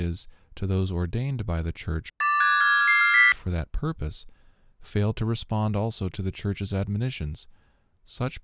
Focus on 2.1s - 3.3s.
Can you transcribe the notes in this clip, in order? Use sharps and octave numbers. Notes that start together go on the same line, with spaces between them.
D6 A6
F#6 G#6
F6 G#6
F6
C7
F6
B6